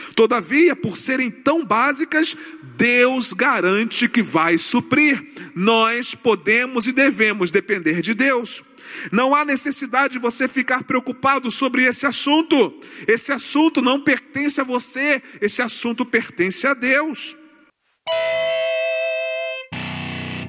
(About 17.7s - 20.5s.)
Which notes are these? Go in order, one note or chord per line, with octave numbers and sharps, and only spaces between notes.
C5 E5 B5
F#2 B2